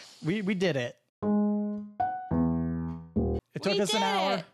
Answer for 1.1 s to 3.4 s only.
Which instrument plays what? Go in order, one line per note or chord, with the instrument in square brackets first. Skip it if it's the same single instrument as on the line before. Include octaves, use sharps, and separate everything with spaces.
[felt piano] G#3
F#5
E2
D#1